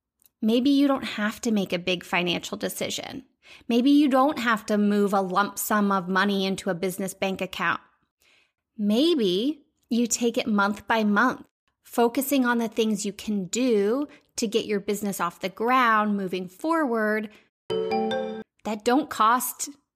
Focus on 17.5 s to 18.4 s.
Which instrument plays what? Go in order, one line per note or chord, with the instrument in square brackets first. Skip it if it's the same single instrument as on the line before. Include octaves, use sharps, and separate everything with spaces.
[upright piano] F#3 [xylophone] A4
[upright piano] A3 [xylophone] G5
[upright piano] A3 [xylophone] C5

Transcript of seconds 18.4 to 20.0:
that don't cost